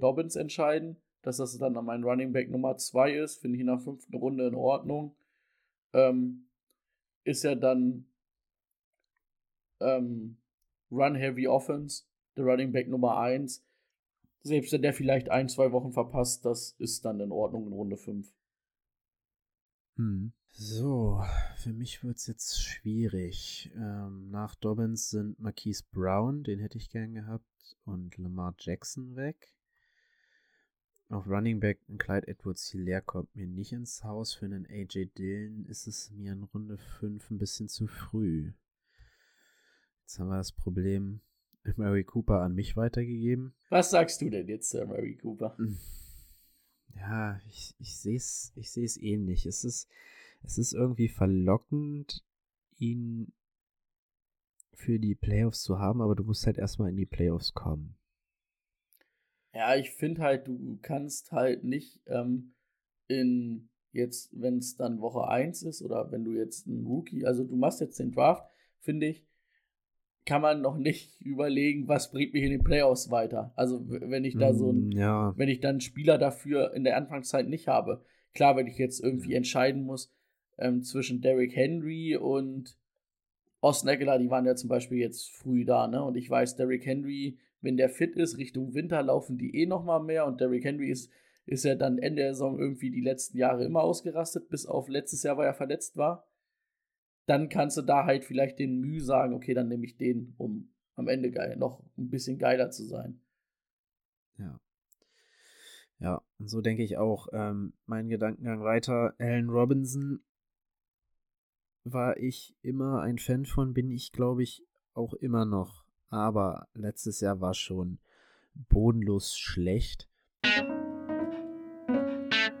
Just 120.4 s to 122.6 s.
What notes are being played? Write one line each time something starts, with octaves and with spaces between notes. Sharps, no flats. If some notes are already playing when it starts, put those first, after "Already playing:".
G#3 B3
C#4
D#4
D#4
E4
B3
C#4
A3